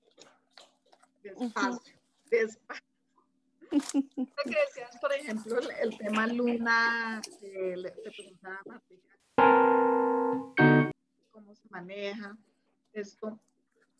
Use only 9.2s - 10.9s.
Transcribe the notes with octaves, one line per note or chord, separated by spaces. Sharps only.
C4 A#4 B4 G#5 A5 C6
D3 B3 D#4 F#4 G6 C#7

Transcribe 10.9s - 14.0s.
cómo se maneja esto.